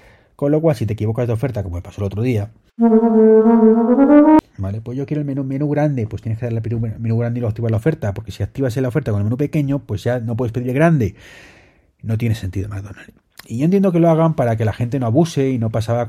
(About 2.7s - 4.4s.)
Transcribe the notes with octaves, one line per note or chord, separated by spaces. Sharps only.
A#3
A3
A#3
A3
A#3
A3
A#3
B3
C#4
D4
D#4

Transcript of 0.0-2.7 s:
Con lo cual, si te equivocas de oferta, como me pasó el otro día,